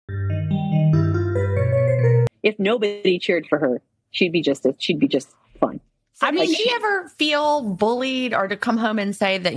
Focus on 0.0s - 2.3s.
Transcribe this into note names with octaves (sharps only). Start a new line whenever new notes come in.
G2
D#3
G3
D#3
G2 E4
G2 F4
G2 B4
B2 C#5
C#5
B2
C5
B2 A#4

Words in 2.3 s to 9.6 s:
If nobody cheered for her, she'd be just she'd be just fine. I mean, Like- did she ever feel bullied or to come home and say that